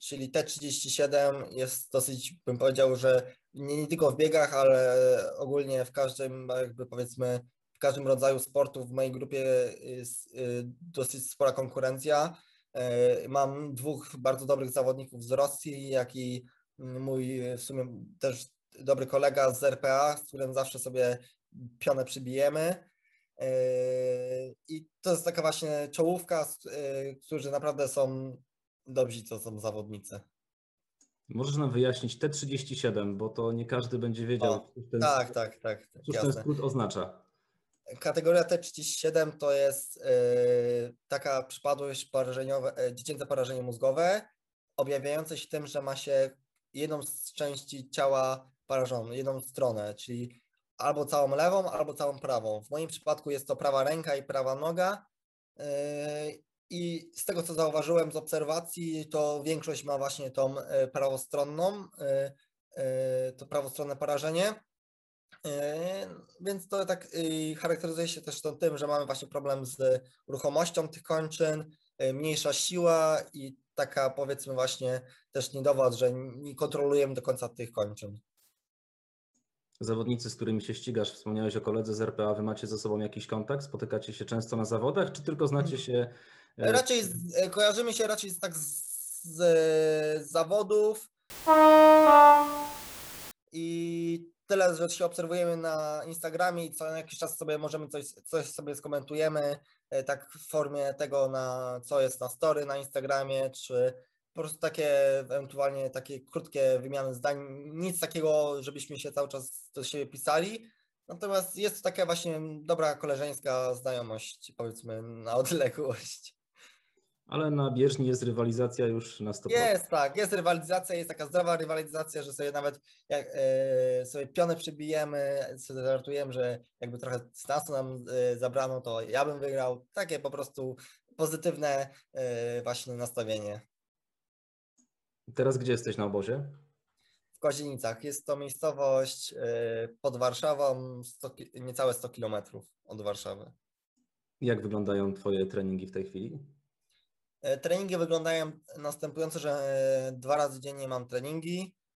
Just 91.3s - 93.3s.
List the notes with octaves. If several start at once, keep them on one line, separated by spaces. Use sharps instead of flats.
D#4
D4